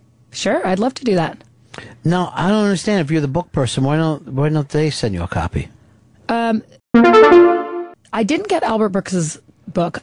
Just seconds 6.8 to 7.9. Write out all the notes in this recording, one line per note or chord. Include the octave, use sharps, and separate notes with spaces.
A#3
F4
A4
D4
F4